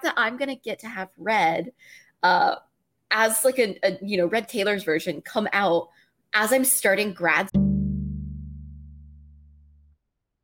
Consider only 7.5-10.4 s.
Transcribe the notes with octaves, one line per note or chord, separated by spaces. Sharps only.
D2 G3